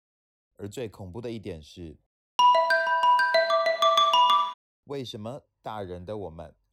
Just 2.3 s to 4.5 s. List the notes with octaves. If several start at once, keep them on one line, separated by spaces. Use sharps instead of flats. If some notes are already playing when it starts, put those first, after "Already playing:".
B5
E5
G6
B5
B5
G6
E5
D6
E5
D6
D6
B5
D6